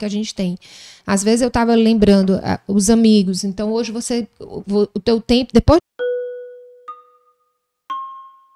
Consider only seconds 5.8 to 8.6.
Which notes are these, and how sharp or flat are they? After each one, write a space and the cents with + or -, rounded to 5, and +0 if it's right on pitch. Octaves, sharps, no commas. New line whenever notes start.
B4 -5
D#6 -20
C6 +40